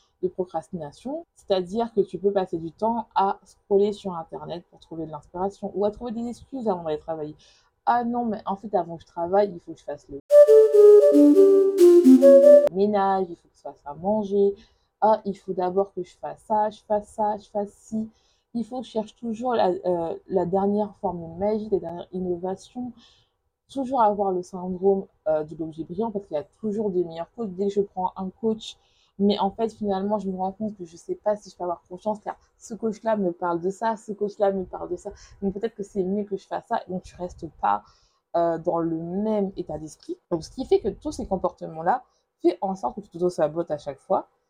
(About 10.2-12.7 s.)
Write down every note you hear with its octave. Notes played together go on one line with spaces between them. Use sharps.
D5
A4
G#4
D5
D4
G4
F4
C4
C#5
D5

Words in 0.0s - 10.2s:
de procrastination, c'est-à-dire que tu peux passer du temps à scroller sur Internet pour trouver de l'inspiration ou à trouver des excuses avant d'aller travailler ah non, mais en fait, avant que je travaille, il faut que je fasse le